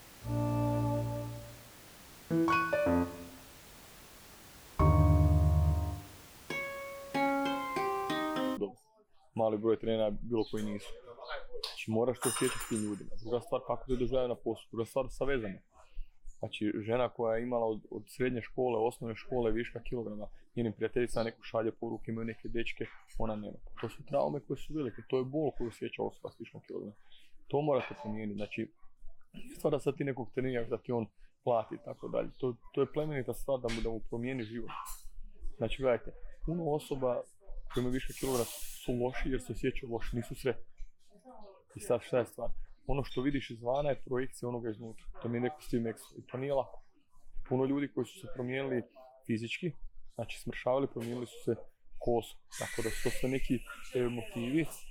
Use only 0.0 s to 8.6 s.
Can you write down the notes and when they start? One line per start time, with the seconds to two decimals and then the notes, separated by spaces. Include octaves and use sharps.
0.23 A#1 D4
2.30 E3
2.48 C#6 F#6 D#7
2.73 D5
2.86 F2
4.79 G1 D#2 D3 D#4 C#6
6.50 C#5
7.14 C#4
7.45 C5
7.76 G4
8.10 D#4
8.36 C4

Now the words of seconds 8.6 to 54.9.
dobar. Mali broj trenera, bilo koji nisu. Znači moraš to osjećati s tim ljudima. Druga stvar, kako te doživljaju na poslu. Druga stvar, sa vezama. Znači, žena koja je imala od, od srednje škole, osnovne škole viška kilograma, njenim prijateljicama neku šalje poruke, imaju neke dečke, ona nema. To su traume koje su velike, to je bol koju osjeća osoba s viškom kilograma. To morate promijeniti. Znači, stvar da sad ti nekog treniraš da ti on plati i tako dalje. To, to je plemenita stvar da mu, da mu promijeni život. Znači, gledajte, puno osoba koje imaju više kilograma su loši jer se osjećaju loši, nisu sretni. I sad šta je stvar? Ono što vidiš izvana je projekcija onoga iznutra. To mi je neko Steve Maxwell i to nije lako. Puno ljudi koji su se promijenili fizički, znači smršavali, promijenili su se kosu. Tako da su to sve neki motivi